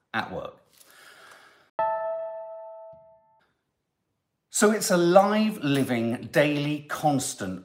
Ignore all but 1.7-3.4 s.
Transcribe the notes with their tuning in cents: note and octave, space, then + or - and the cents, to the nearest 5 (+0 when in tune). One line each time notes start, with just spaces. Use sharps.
E5 -10 A5 +0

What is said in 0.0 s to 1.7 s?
at work.